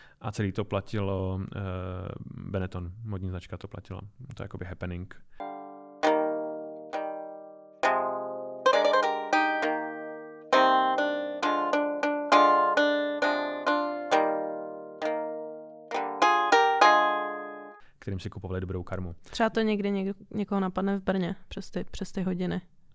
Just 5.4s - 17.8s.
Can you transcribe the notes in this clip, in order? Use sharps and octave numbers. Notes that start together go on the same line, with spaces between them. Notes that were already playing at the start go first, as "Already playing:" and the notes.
Already playing: D3 G3 F5
D#3 G3 A#3
D#3 G3
C3 F3 G#3
C5
D3 G#3 A#4 D5
D5
C5
G4 A#4
D#4 G4
D#3 A#3
C3 D#3 G3 A#3 C4
D4
D3 F3 G#3 D4 F4
D4
D4
D3 G#3 D4 F4
D4
C3 F3 G#3 D4
D4 F4
D#3 G3 A#3
D#3 A#3
D3 G3 A#3
F4 G#4
G4 A#4
D3 G#3 F4 G#4